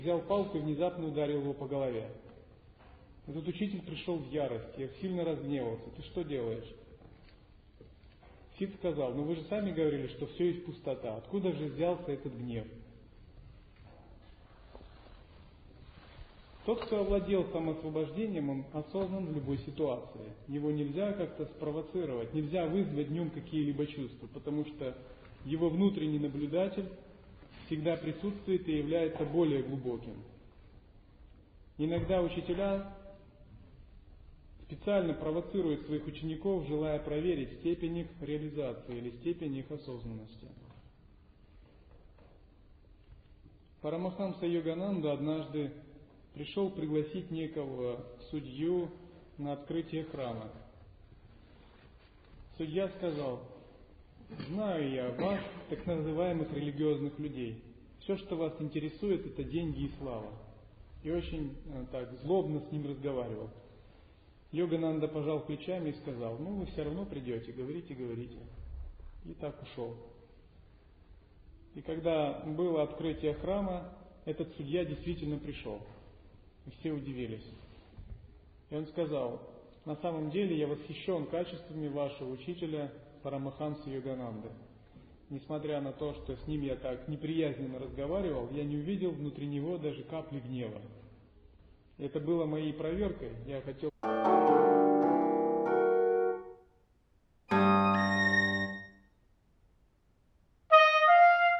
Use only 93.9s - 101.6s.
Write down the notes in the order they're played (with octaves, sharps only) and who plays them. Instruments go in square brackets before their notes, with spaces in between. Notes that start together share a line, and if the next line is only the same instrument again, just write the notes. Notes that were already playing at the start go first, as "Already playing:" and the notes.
[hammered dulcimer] A2 D5 G5 A5
D#3 F#3 A3 A4
D3 G3 F4 A4
A#2 E3
C#6
F#4 A4 A#4
[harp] G2 [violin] D#6
[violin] A#6
[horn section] D#5
F5